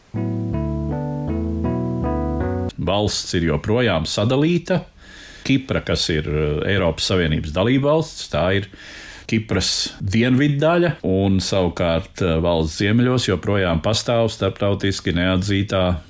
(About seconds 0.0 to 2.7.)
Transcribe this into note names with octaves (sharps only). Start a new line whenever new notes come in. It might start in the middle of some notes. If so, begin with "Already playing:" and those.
A2 F#3 B3 E4
D2 D3 A3 E4
D3 B3 D4
E2 E3 A3 E4
B2 F#3 B3 E4
D2 D3 B3 E4
F#2 F#3 B3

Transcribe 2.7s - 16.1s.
Valsts ir joprojām sadalīta. Kipra, kas ir uh, Eiropas Savienības dalībvalsts, tā ir Kipras dienvidu daļa, un savukārt uh, valsts ziemeļos joprojām pastāv starptautiski neatzītā